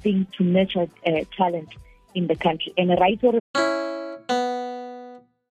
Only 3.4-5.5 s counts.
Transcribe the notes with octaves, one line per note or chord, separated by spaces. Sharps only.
C#4 E4
B3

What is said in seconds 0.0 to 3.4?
thing to nurture talent in the country. And writer